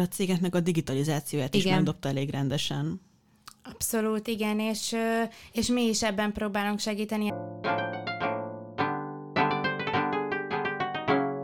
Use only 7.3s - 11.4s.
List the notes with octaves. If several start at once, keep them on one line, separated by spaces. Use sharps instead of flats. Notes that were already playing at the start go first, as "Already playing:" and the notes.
Already playing: A2 F3 D4
A2 F3 A#3 D4 G#5
G5
F#5
F5
A2 F3 A#3 D4
D3 G3 B3 D4
D3 G3 B3 D4 E5
D5
C5
B4
A4
D3 G3 B3 D4 A#4
G#4
G4
D3 G3 B3 D4 G#4
G4
F#4
D#4
C#3 F#3 A#3 C#4 E4